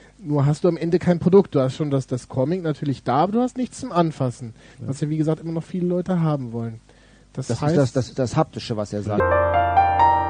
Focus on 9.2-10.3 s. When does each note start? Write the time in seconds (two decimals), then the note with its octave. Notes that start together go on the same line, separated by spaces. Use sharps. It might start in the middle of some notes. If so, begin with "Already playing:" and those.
Already playing: F2 A#4 C5
9.31 D5
9.54 F5
9.77 G5
9.99 A#5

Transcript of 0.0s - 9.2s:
Nur hast du am Ende kein Produkt. Du hast schon das, das Comic natürlich da, aber du hast nichts zum Anfassen. Was ja, wie gesagt, immer noch viele Leute haben wollen. Das, Das heißt, ist das, das, das Haptische, was er sagt.